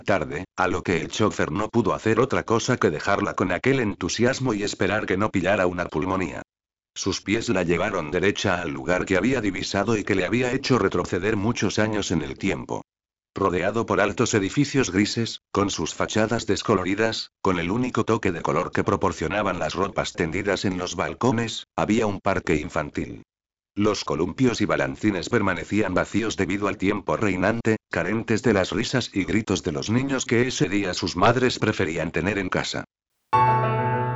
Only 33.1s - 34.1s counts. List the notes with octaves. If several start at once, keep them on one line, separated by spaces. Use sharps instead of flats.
B2 A5 C#6
A3
A3
B2
B2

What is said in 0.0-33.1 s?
tarde, a lo que el chofer no pudo hacer otra cosa que dejarla con aquel entusiasmo y esperar que no pillara una pulmonía. Sus pies la llevaron derecha al lugar que había divisado y que le había hecho retroceder muchos años en el tiempo. Rodeado por altos edificios grises, con sus fachadas descoloridas, con el único toque de color que proporcionaban las ropas tendidas en los balcones, había un parque infantil. Los columpios y balancines permanecían vacíos debido al tiempo reinante, carentes de las risas y gritos de los niños que ese día sus madres preferían tener en casa.